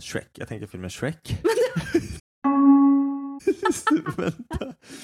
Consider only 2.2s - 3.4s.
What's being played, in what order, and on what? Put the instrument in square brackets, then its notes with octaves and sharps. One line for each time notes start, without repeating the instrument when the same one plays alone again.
[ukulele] C#4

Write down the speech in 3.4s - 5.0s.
vänta,